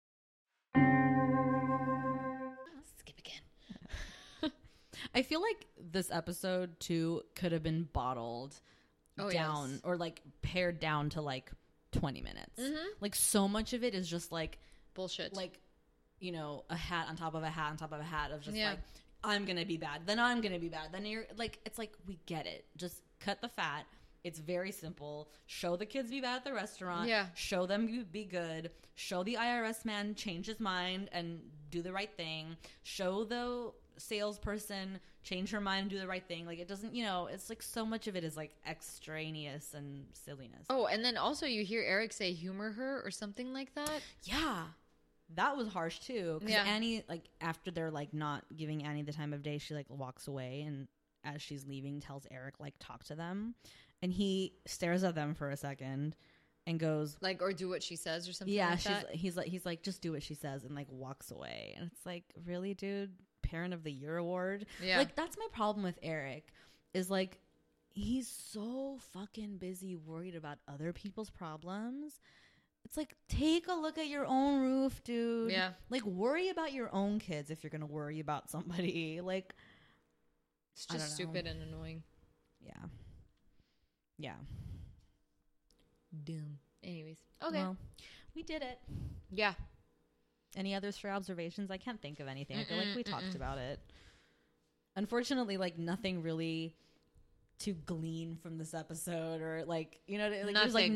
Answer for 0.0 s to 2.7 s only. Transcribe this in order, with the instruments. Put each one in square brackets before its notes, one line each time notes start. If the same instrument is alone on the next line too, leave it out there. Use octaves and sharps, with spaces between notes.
[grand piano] G1 C#3 [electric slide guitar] C4 [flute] C5